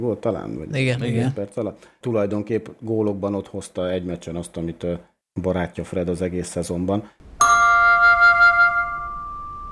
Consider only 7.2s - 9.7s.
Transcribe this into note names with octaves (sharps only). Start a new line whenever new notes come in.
F5 D6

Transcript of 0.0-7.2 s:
gólt talán? Vagy igen, igen. perc alatt. Tulajdonképp gólokban ott hozta egy meccsen azt, amit barátja Fred az egész szezonban.